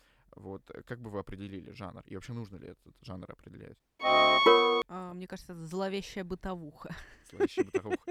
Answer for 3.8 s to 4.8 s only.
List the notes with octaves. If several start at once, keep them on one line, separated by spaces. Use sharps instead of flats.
D2 C4 D#5 C#6
B3 F4 A#4 C#5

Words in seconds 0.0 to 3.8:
Вот, э, как бы вы определили жанр? И вообще нужно ли этот жанр определять?